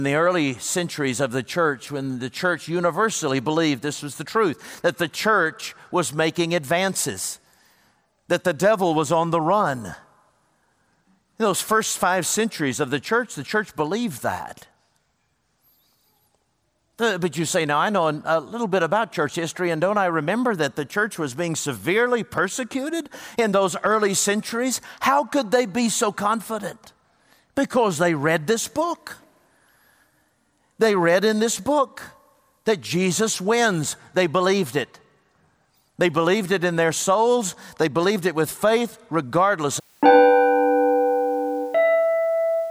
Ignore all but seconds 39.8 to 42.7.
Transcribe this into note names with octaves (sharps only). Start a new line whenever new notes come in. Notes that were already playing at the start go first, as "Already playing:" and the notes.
D4 B4 G5
E5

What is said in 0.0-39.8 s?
in the early centuries of the church, when the church universally believed this was the truth, that the church was making advances, that the devil was on the run? In those first five centuries of the church, the church believed that. Uh, but you say, now I know a little bit about church history, and don't I remember that the church was being severely persecuted in those early centuries? How could they be so confident? Because they read this book. They read in this book that Jesus wins. They believed it. They believed it in their souls. They believed it with faith, regardless